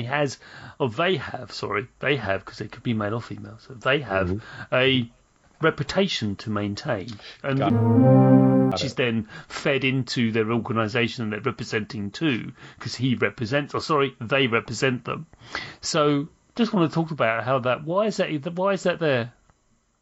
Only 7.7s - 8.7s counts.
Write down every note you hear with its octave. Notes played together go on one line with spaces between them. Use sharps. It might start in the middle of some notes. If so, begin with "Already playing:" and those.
Already playing: A2 A#3
C3 G3 C4